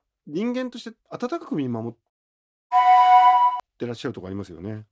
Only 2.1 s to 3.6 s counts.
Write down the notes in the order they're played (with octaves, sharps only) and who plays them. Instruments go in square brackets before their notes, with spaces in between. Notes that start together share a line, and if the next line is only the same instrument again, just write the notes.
[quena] F#5 [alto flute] B5